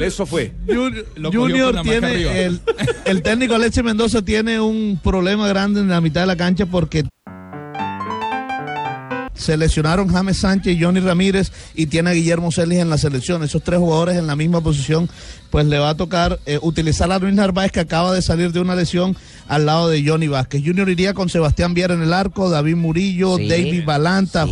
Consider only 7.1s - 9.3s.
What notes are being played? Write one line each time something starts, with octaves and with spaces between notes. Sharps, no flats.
F#2
D3
G5
G2 A5
C6
A3 B5
A5
C4 G5
G5
D3
F#5
A5
C3 G5
C4 B4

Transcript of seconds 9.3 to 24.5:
se lesionaron James Sánchez y Johnny Ramírez y tiene a Guillermo Celis en la selección. Esos tres jugadores en la misma posición, pues le va a tocar eh, utilizar a Luis Narváez que acaba de salir de una lesión al lado de Johnny Vázquez. Junior iría con Sebastián Viera en el arco, David Murillo, Sí. David Balanta, Sí.